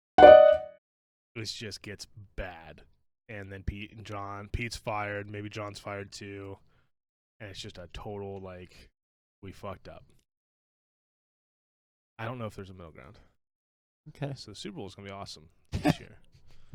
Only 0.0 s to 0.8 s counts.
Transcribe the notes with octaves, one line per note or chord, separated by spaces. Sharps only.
D5 D#5 F#5